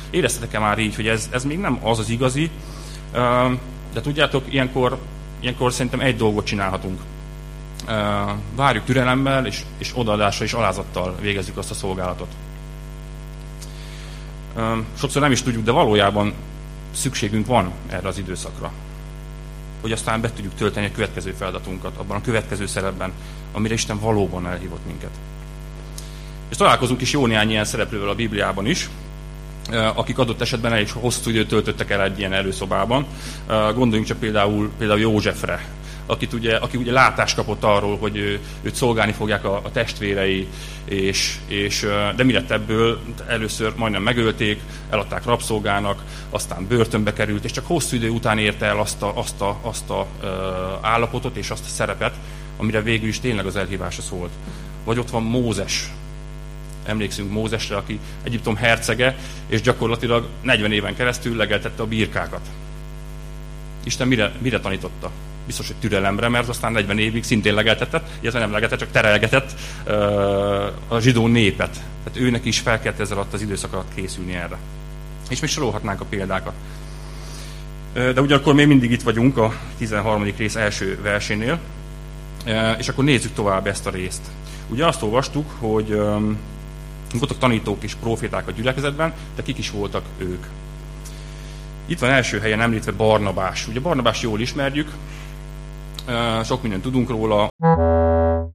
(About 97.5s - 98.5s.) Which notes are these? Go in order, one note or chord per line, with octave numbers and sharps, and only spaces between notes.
E3
E2